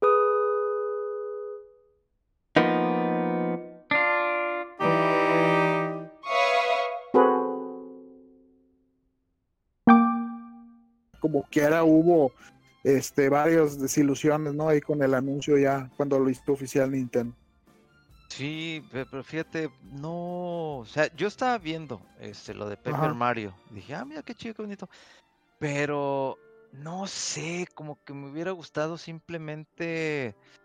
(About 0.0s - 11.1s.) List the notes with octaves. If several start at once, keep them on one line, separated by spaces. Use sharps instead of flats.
G#4 B4 D#6
F3 A#3 B3 D#4
D4 F4
E3 D#4 G4 D5
B4 C#5 E5 F5 C#6 D#6
C4 F#4 G#4 A4 B4
A#3 G5 D6